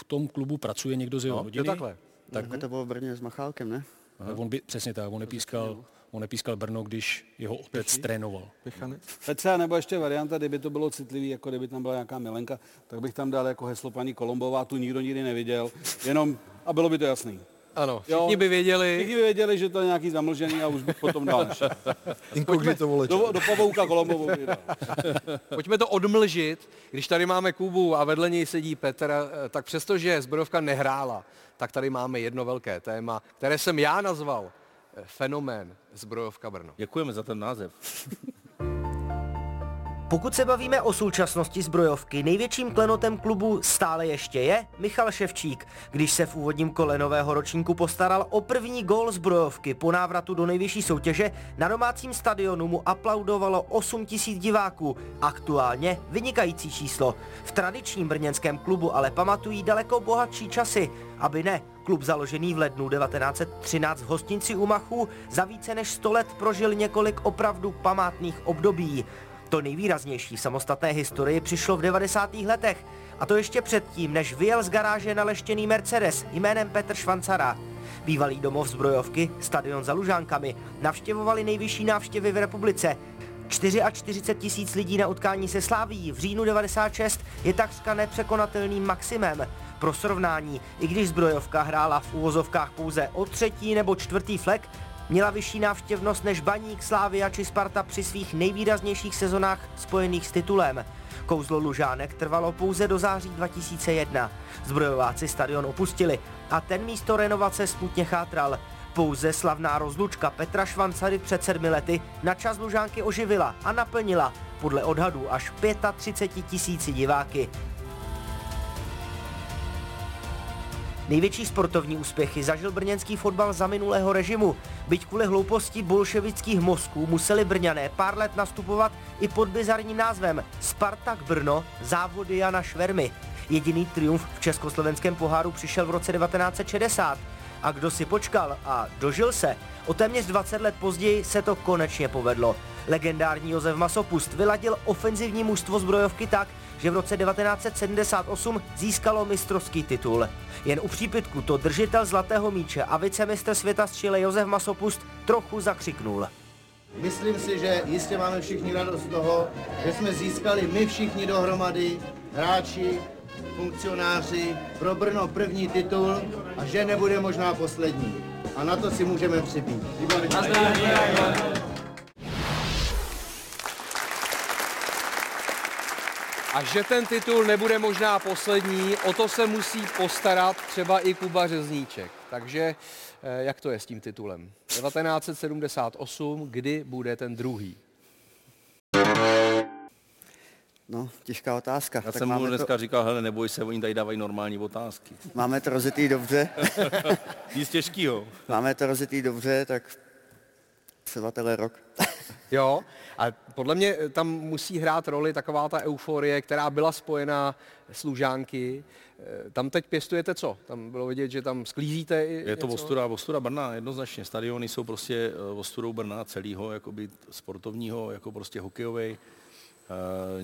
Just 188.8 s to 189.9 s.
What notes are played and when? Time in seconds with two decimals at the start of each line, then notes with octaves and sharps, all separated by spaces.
188.94 G2
189.04 G#2
189.15 A2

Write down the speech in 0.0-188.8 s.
tom klubu pracuje někdo z jeho No, rodiny, takhle. Tak to bylo v Brně s Machálkem, ne? tak on by, přesně tak, on nepískal, on nepískal Brno, když jeho otec trénoval. Pechanec. Nebo ještě varianta, kdyby to bylo citlivý, jako kdyby tam byla nějaká milenka, tak bych tam dal jako heslo paní Kolombová, tu nikdo nikdy neviděl, jenom, a bylo by to jasný. Ano, Jo. všichni by věděli. Všichni by věděli, že to je nějaký zamlžený a už bych potom dal. Inkognito voleč. Do, do pavouka Kolombovou dal. Pojďme to odmlžit. Když tady máme Kubu a vedle něj sedí Petr, eh, tak přestože Zbrojovka nehrála, tak tady máme jedno velké téma, které jsem já nazval eh, fenomén Zbrojovka Brno. Děkujeme za ten název. Pokud se bavíme o současnosti zbrojovky, největším klenotem klubu stále ještě je Michal Ševčík, když se v úvodním kole nového ročníku postaral o první gól zbrojovky po návratu do nejvyšší soutěže, na domácím stadionu mu aplaudovalo 8 tisíc diváků, aktuálně vynikající číslo. V tradičním brněnském klubu ale pamatují daleko bohatší časy, aby ne, Klub založený v lednu 1913 v hostinci u Machů za více než 100 let prožil několik opravdu památných období. To nejvýraznější v samostatné historii přišlo v 90. letech, a to ještě předtím, než vyjel z garáže naleštěný Mercedes jménem Petr Švancara. Bývalý domov zbrojovky, stadion za Lužánkami, navštěvovali nejvyšší návštěvy v republice. 44 tisíc lidí na utkání se Sláví v říjnu 96 je takřka nepřekonatelným maximem. Pro srovnání, i když zbrojovka hrála v úvozovkách pouze o třetí nebo čtvrtý flek, měla vyšší návštěvnost než Baník, Slávia či Sparta při svých nejvýraznějších sezonách spojených s titulem. Kouzlo Lužánek trvalo pouze do září 2001. Zbrojováci stadion opustili a ten místo renovace smutně chátral. Pouze slavná rozlučka Petra Švancary před sedmi lety na čas Lužánky oživila a naplnila podle odhadů až 35 tisíci diváky. Největší sportovní úspěchy zažil brněnský fotbal za minulého režimu. Byť kvůli hlouposti bolševických mozků museli Brňané pár let nastupovat i pod bizarním názvem Spartak Brno závody Jana Švermy. Jediný triumf v československém poháru přišel v roce 1960. A kdo si počkal a dožil se, o téměř 20 let později se to konečně povedlo. Legendární Josef Masopust vyladil ofenzivní mužstvo zbrojovky tak, že v roce 1978 získalo mistrovský titul. Jen u přípitku to držitel zlatého míče a vicemistr světa z Chile Josef Masopust trochu zakřiknul. Myslím si, že jistě máme všichni radost z toho, že jsme získali my všichni dohromady, hráči, funkcionáři, pro Brno první titul a že nebude možná poslední. A na to si můžeme připít. A že ten titul nebude možná poslední, o to se musí postarat třeba i Kuba Řezníček. Takže eh, jak to je s tím titulem? 1978, kdy bude ten druhý?